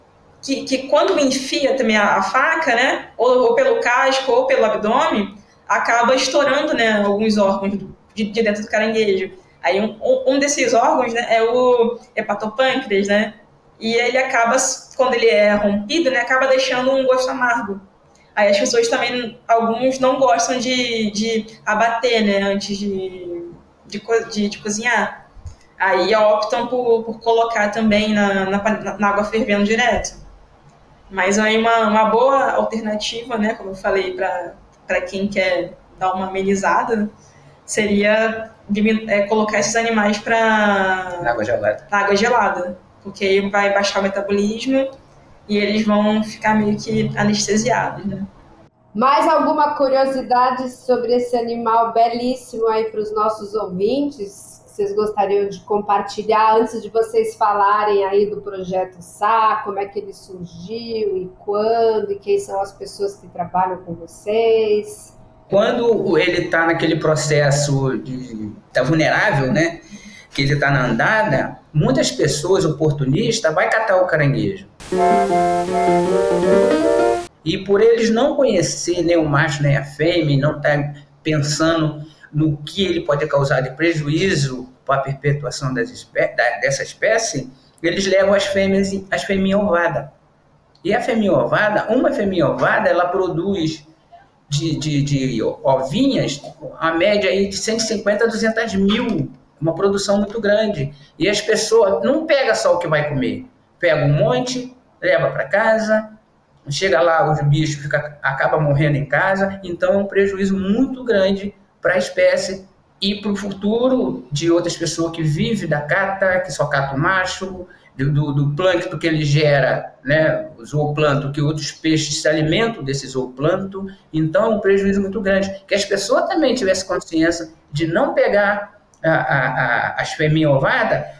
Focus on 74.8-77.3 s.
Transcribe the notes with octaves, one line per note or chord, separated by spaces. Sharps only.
F#3 A4 C5 F5
G3
F3 A4 C5 F5
F#3 A4 C5 F5
F3
F#3 G4 A#4 D5
F3
F#3 G4 A#4 D5
G3
B3
D#4
E4 G4 A#4 D5
F4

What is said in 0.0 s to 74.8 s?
que, que quando enfia também a, a faca, né, ou, ou, pelo casco ou pelo abdômen, acaba estourando, né, alguns órgãos de, de dentro do caranguejo. Aí um, um desses órgãos, né, é o hepatopâncreas, né, e ele acaba, quando ele é rompido, né, acaba deixando um gosto amargo. Aí as pessoas também, alguns não gostam de, de abater, né, antes de, de, de, de cozinhar. Aí optam por, por colocar também na, na, na, água fervendo direto. Mas aí uma, uma boa alternativa, né, como eu falei, para quem quer dar uma amenizada, seria é, colocar esses animais para água gelada. água gelada, porque aí vai baixar o metabolismo e eles vão ficar meio que anestesiados, né? Mais alguma curiosidade sobre esse animal belíssimo aí para os nossos ouvintes? Vocês gostariam de compartilhar antes de vocês falarem aí do projeto SA, como é que ele surgiu e quando, e quem são as pessoas que trabalham com vocês? Quando ele está naquele processo de tá vulnerável, né? Que ele está na andada, muitas pessoas oportunistas vai catar o caranguejo.